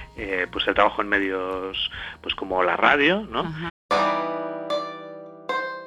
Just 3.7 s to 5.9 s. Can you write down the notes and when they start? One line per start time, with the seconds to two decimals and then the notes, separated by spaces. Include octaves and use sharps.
3.91 E3 G3 B3 D#4 D5
4.70 D5
5.49 C5